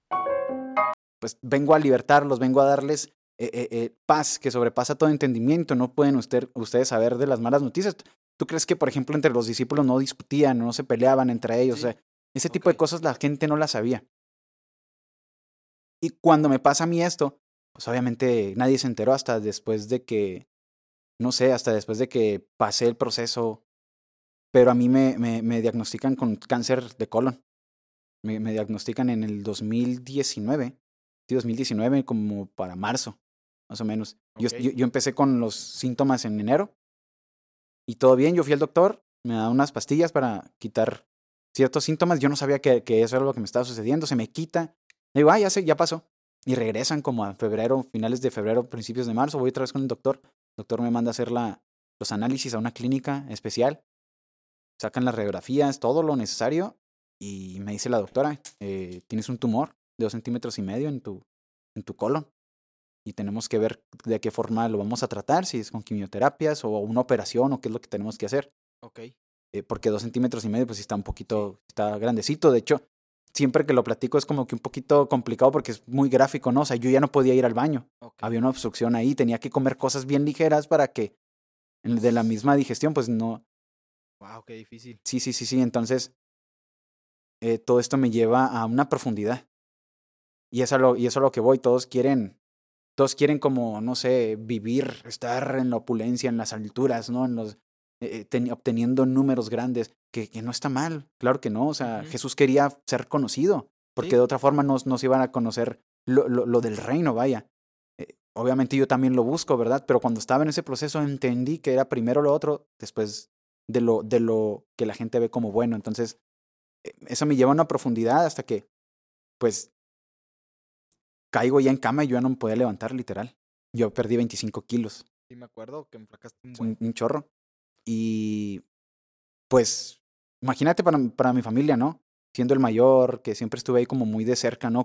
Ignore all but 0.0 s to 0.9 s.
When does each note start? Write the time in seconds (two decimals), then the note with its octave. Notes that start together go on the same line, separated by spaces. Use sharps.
0.11 F#5 C#6
0.26 C5 C#5
0.49 C4
0.77 D#5 G#5 B5 C#6 D#6 C7